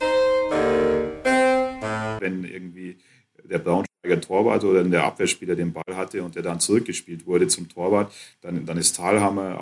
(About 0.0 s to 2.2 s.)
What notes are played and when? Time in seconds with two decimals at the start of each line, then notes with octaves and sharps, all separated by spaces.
0.01 D#4 C5
0.51 D#2 D3 D#3
1.25 C4
1.82 A2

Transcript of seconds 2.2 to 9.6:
wenn irgendwie der Braunschweiger Torwart oder der Abwehrspieler den Ball hatte und der dann zurückgespielt wurde zum Torwart, dann, dann ist Talhammer